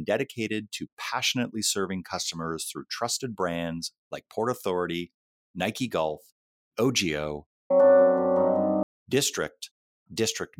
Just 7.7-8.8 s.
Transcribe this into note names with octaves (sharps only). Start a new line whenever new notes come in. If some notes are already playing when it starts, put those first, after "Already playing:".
Already playing: F#3 C4
F#2 D4
F#2
F#2
G2 D#4
G2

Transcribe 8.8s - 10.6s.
District, District